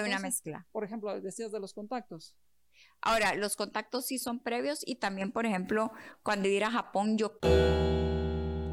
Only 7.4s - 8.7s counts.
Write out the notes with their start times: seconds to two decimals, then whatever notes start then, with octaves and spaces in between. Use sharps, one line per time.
7.43 D#2 E3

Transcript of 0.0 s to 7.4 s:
Hay una mezcla. Por ejemplo, decías de los contactos. Ahora, los contactos sí son previos y también, por ejemplo, cuando ir a Japón, yo